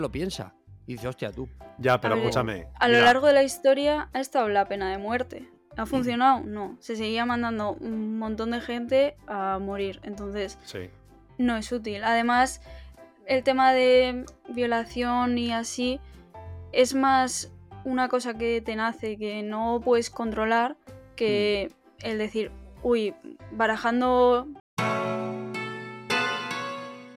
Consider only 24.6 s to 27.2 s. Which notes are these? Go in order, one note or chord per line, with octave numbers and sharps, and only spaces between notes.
B2 A3 C#4
A4
B3 F4 B4 F5 A5
C#5